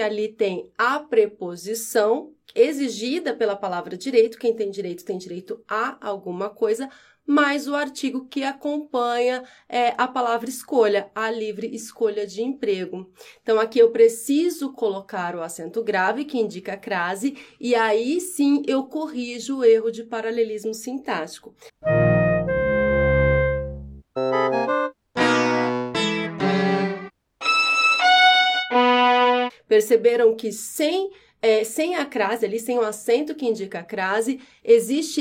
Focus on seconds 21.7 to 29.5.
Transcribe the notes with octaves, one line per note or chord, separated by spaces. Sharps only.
A#1 D#3 F3 D#5
C#2 C5
C3 E6
G#4 A4 B5
A#3 G#5
D4 C5
B2 A#3 B3 D#4
E3 G#3 E4 A4
C#3 F#3 G3 G4
E6
F#5
B3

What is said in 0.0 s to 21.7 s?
ali tem a preposição exigida pela palavra direito. Quem tem direito tem direito a alguma coisa mais o artigo que acompanha é, a palavra escolha, a livre escolha de emprego. Então, aqui eu preciso colocar o acento grave, que indica a crase, e aí sim eu corrijo o erro de paralelismo sintático.